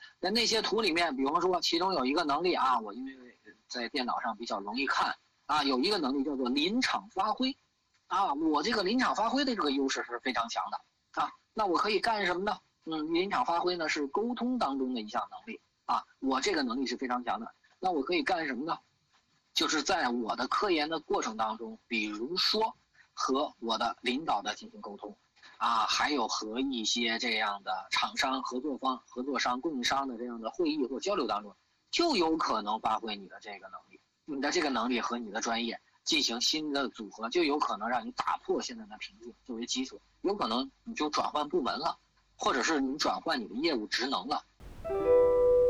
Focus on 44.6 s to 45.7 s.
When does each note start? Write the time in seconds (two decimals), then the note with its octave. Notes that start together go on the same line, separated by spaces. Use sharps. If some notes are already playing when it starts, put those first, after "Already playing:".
44.84 E5
44.89 G4
44.94 D5
45.00 E4
45.05 B4